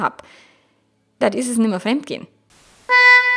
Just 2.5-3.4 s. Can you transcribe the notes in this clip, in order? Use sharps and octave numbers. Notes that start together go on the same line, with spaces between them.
B4